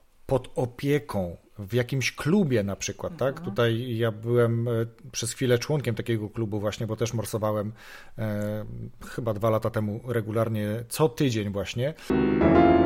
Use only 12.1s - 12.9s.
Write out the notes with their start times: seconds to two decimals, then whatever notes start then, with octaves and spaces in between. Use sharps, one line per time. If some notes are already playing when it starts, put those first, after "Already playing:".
Already playing: C#2 C3 D#3 F#4
12.41 F1 D#2 C#3 E3 E4
12.55 F4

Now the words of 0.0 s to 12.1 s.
pod opieką w jakimś klubie na przykład, tak? mhm. tak? Tutaj ja byłem e, przez chwilę członkiem takiego klubu właśnie, bo też morsowałem e, chyba dwa lata temu regularnie, co tydzień właśnie,